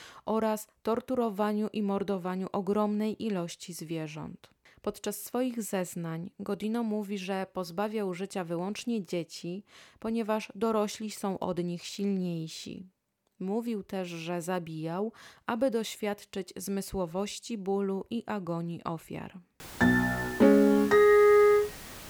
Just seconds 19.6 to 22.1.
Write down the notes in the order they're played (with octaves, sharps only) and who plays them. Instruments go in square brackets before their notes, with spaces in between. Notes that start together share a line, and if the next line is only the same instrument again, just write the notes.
[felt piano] B1 A6
G#3 C#4
[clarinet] G#4 [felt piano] A#6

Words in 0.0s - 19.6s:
oraz torturowaniu i mordowaniu ogromnej ilości zwierząt. Podczas swoich zeznań Godino mówi, że pozbawiał życia wyłącznie dzieci, ponieważ dorośli są od nich silniejsi. Mówił też, że zabijał, aby doświadczyć zmysłowości bólu i agonii ofiar.